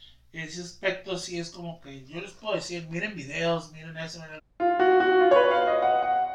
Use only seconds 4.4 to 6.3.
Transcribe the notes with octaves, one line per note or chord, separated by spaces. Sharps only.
F4
F#4
F#4
F4
C#5
B4
F5
D#5
F#5
F#5